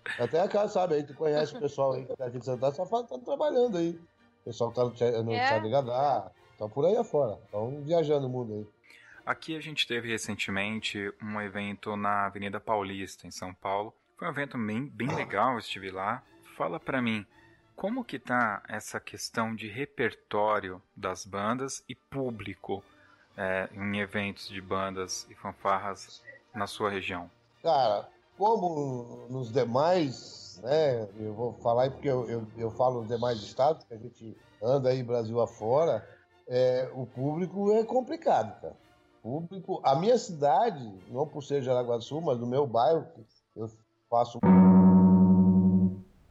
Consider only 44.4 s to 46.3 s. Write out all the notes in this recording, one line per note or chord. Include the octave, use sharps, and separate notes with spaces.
G2 F#3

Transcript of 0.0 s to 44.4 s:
Até a K sabe aí, tu conhece o pessoal aí que tá aqui de Santa só fala que tá trabalhando aí. O pessoal que tá no, no é. de Gadá, tá por aí afora, estão viajando o mundo aí. Aqui a gente teve recentemente um evento na Avenida Paulista, em São Paulo. Foi um evento bem, bem legal, estive lá. Fala pra mim, como que tá essa questão de repertório das bandas e público é, em eventos de bandas e fanfarras na sua região? Cara, como nos demais, né? Eu vou falar porque eu, eu, eu falo nos demais estados, que a gente anda aí Brasil afora, é, o público é complicado, cara. Público, a minha cidade, não por ser Jaraguá do Sul, mas no meu bairro, eu faço